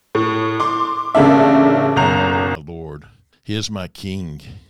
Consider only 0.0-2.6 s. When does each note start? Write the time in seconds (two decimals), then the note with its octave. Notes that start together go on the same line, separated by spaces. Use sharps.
0.15 A2
0.60 C6 D6
1.15 A1 C#3 A3 A#3 D4 E5
1.96 F#1 B1 A#5 F7